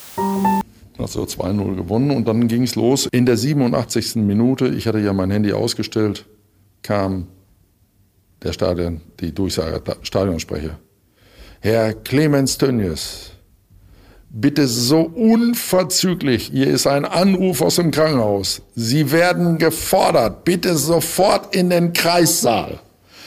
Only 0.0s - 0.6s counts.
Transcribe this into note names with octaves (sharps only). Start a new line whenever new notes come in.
G3 A#5
G3
A5